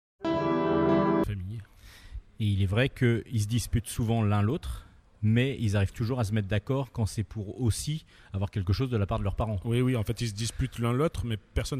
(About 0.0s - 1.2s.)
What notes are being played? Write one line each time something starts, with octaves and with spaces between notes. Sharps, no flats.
E2 D3 G3 E4 E5
E4 E5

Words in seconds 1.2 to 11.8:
familles. Et il est vrai qu'ils se disputent souvent l'un l'autre, mais ils arrivent toujours à se mettre d'accord quand c'est pour aussi avoir quelque chose de la part de leurs parents. Oui, oui, en fait, ils se disputent l'un l'autre, mais personne